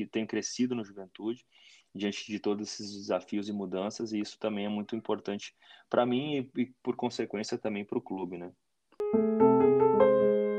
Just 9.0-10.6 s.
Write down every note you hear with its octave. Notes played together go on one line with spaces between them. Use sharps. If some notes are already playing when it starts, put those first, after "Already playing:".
Already playing: G#4
A3
C3 A4
G#4
C3
A4
G#3
C5
G#3